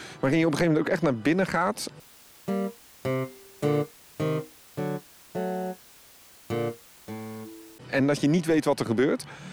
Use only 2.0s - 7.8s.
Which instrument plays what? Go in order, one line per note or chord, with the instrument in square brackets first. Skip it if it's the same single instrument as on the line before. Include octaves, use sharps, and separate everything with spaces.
[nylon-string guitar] G3 A#3
C3
A#2 D3
C3 D#3
D3 F#3
F#3 A3
A#2 D3
A2